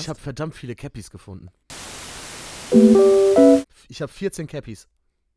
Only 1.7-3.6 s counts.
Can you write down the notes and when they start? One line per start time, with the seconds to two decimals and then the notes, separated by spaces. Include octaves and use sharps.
2.72 A3 A#3 G4 B4
2.95 G4 D5
3.36 C#4 B4 E5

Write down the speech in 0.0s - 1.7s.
Ich habe verdammt viele Cappies gefunden.